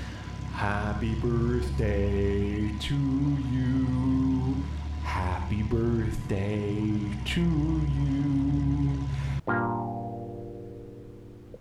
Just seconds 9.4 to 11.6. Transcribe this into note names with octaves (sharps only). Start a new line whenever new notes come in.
G2 A#2 A#3